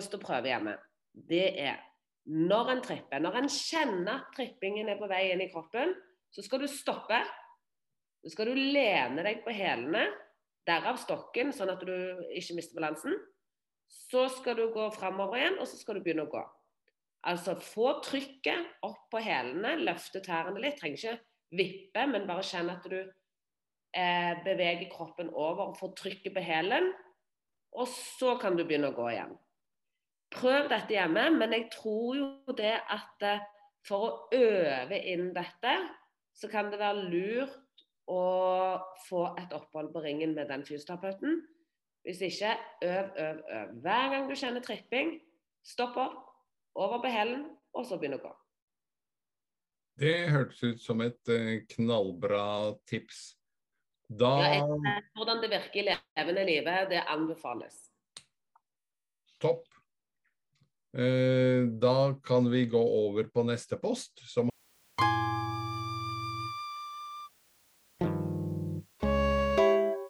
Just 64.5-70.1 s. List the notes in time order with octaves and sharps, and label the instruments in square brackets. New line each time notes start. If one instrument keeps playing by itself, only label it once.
[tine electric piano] G2 A#2 E4 [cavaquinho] G#5 C6 [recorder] D6
[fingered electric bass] G2 D#3 F3
[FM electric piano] C#2 [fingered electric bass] G#3 [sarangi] C#5
[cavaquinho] E4 [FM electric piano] G4